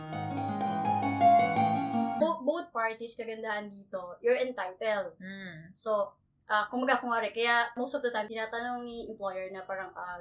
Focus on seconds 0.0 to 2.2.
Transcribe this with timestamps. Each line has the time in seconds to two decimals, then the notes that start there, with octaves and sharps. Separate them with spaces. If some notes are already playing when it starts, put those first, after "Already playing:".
Already playing: D#3
0.13 G#2 F#5
0.31 C#4
0.37 G5
0.48 G#3
0.61 G5
0.66 E3
0.84 G#2 G#5
1.02 C#4 F#5
1.21 G#3 F5
1.39 E3 F#5
1.56 A2 G5
1.75 C#4
1.93 A#3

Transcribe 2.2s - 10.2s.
both, both parties, kagandahan dito, you're entitled. Mm. So, ah kung kumbaga, kunwari, kaya most of the time, tinatanong ni employer na parang, ah,